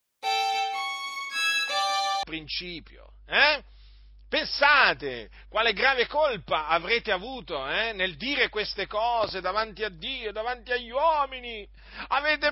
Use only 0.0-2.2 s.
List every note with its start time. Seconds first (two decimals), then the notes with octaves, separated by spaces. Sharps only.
0.23 A4 G5
0.73 C#6
1.31 E6 G#6
1.69 D5 G5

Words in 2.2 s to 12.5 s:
principio. Eh? Pensate quale grave colpa avrete avuto eh, nel dire queste cose davanti a Dio, davanti agli uomini. Avete